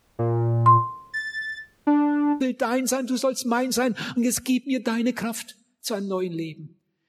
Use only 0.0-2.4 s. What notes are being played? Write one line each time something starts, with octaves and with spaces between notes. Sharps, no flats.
A#2
C6
A6
D4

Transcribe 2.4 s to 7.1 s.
will dein sein, du sollst mein sein und jetzt gib mir deine Kraft zu einem neuen Leben.